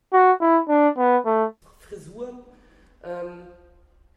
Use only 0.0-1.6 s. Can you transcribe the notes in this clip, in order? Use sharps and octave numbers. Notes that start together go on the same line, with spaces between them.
F#4
E4
D4
B3
A3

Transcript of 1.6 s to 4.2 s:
Frisuren. Ähm,